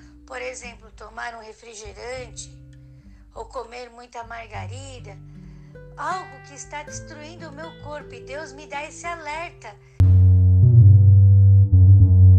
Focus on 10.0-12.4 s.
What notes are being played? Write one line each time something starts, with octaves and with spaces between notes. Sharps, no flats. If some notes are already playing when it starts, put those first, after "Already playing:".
Already playing: F#2
B2
A#2
G2
F#2
G2
F#2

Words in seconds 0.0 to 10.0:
Por exemplo, tomar um refrigerante ou comer muita margarida, algo que está destruindo o meu corpo e Deus me dá esse alerta.